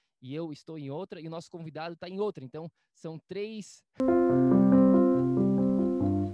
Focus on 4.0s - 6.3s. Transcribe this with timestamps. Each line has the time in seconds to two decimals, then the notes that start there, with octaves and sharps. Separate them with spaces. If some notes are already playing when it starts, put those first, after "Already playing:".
Already playing: C4
4.08 F4
4.29 C3
4.51 G3
4.72 C4
4.94 F4
5.15 C3
5.37 G3
5.58 C4
5.78 F4
6.00 G2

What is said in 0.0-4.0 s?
e eu estou em outra e o nosso convidado está em outra. Então, são três